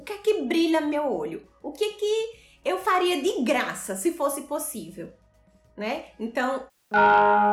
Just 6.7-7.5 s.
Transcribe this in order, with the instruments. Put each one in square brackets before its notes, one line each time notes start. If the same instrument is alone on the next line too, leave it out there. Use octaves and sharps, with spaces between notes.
[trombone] G#3 [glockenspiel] G#5 [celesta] A#5 F6 F#6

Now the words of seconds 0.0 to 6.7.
que é que brilha meu olho? O que é que eu faria de graça se fosse possível? Né? Então,